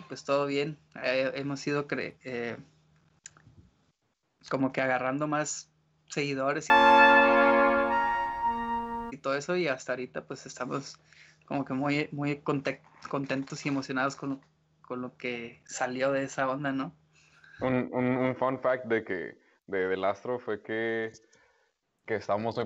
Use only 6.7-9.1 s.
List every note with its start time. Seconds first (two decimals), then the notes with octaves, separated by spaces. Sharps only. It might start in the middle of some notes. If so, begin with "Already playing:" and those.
Already playing: A#3 C#4 F4 A5
7.88 A#5
8.42 A#3 A#5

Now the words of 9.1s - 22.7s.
y todo eso y hasta ahorita pues estamos como que muy, muy contentos y emocionados con lo, que salió de esa onda, ¿no? Un, un, fun fact de que de, del Astro fue que, que estábamos muy